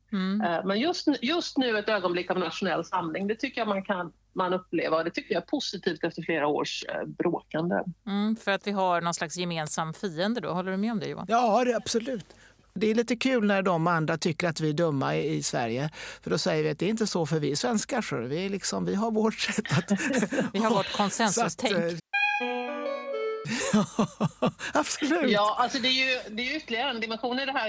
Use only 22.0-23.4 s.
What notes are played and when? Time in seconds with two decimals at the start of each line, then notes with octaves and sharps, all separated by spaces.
22.14 G#5
22.40 B3
22.68 D4
22.85 C#5
23.13 A4